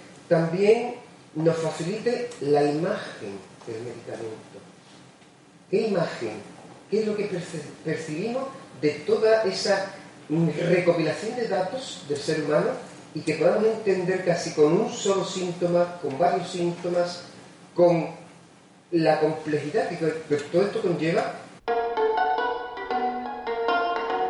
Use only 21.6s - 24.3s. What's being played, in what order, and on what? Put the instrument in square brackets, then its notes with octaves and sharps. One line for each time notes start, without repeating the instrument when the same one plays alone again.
[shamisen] A#3
A4
F#5
B4
G4
B3
G#5
A#3
F4
A#3
F#3